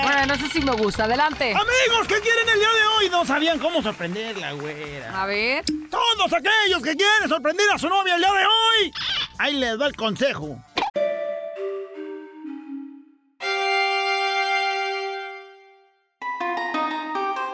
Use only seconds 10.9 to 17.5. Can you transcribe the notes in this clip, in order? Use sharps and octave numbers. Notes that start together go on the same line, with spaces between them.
D5 E5
G4
D#4
C#4
G4 F5
B5
F4
A#5
D#4
A#5
G4
C5